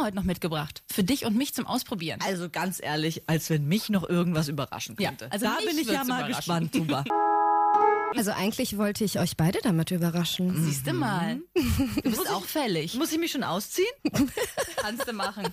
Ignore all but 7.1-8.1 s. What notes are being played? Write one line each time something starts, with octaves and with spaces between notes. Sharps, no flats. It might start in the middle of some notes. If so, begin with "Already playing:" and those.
Already playing: E4 G#4
G#4
A4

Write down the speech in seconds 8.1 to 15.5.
Also eigentlich wollte ich euch beide damit überraschen. Siehst du mal. Du bist auch fällig. Muss ich mich schon ausziehen? Kannst du machen.